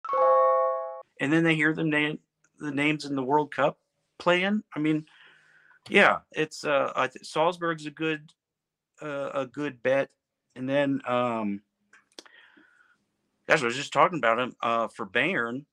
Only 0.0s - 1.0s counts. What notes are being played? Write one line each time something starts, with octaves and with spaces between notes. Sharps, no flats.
C5 E5 G#5 C#6 E6